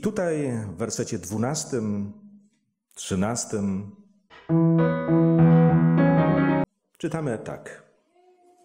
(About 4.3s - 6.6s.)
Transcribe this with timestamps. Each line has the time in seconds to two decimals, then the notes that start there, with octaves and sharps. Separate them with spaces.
4.49 E3
4.78 B3 C#5
5.08 E3
5.38 E2
5.69 E2
5.97 F#3 C#4
6.17 D#3 D#4
6.28 F#3
6.37 C#4
6.49 D#4